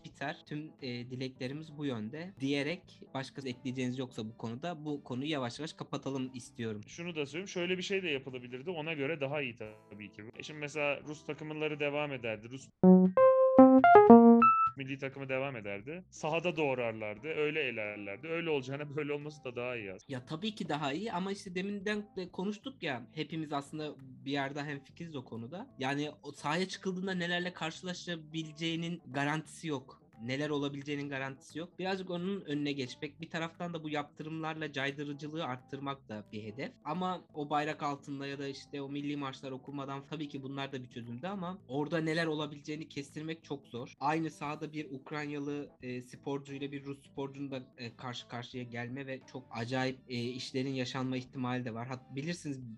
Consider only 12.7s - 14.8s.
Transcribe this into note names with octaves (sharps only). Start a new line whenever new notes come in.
F#3
C5
C4
F5
G#4
A#3
E6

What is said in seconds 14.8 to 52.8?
milli takımı devam ederdi. Sahada doğrarlardı. Öyle elerlerdi. Öyle olacağına böyle olması da daha iyi aslında. Ya tabii ki daha iyi ama işte deminden de konuştuk ya hepimiz aslında bir yerde hemfikiriz o konuda. Yani o sahaya çıkıldığında nelerle karşılaşabileceğinin garantisi yok. Neler olabileceğinin garantisi yok. Birazcık onun önüne geçmek. Bir taraftan da bu yaptırımlarla caydırıcılığı arttırmak da bir hedef. Ama o bayrak altında ya da işte o milli marşlar okunmadan tabii ki bunlar da bir çözümdü ama orada neler olabileceğini kestirmek çok zor. Aynı sahada bir Ukraynalı e, sporcu bir Rus sporcunun da e, karşı karşıya gelme ve çok acayip e, işlerin yaşanma ihtimali de var. Hat, bilirsiniz